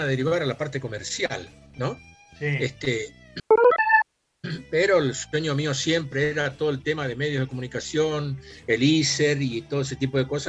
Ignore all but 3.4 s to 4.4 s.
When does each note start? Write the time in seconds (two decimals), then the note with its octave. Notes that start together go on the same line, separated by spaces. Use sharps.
3.51 A4
3.57 A#4
3.64 B4
3.71 E5
3.78 A5